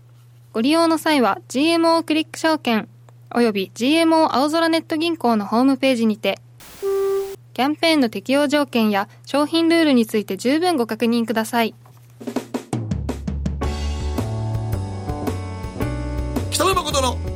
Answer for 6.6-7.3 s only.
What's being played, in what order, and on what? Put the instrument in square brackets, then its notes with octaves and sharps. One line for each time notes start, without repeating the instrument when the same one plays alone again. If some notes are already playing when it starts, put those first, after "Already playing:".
[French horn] G4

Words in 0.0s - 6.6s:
ご利用の際は GMO クリック証券 及び GMO 青空ネット銀行のホームページにて、